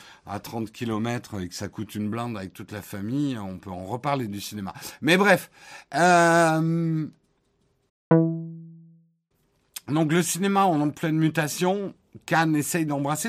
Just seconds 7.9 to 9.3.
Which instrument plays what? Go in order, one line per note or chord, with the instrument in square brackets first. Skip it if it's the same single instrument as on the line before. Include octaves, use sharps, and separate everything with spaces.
[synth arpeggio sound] E3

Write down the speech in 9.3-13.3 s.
le cinéma on est en pleine mutation. Cannes essaye d'embrasser.